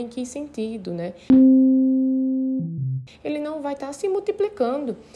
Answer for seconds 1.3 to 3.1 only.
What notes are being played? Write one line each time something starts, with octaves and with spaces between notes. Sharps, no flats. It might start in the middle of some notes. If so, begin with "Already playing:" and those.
Already playing: C4
E3
C3